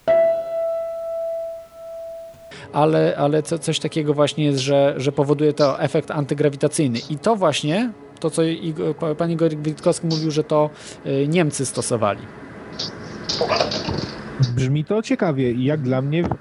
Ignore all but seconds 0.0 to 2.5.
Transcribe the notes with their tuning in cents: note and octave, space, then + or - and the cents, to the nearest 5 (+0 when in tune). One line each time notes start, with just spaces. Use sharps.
E5 +5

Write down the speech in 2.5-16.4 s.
ale, ale co, coś takiego właśnie jest, że, że powoduje to efekt antygrawitacyjny i to właśnie, to co pan Igor Witkowski mówił, że to y, Niemcy stosowali. Brzmi to ciekawie i jak dla mnie